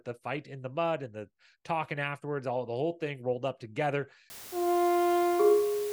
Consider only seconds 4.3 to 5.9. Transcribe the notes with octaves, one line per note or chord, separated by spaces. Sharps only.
F4
G4 G#4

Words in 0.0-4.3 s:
the fight in the mud and the talking afterwards, all the whole thing rolled up together.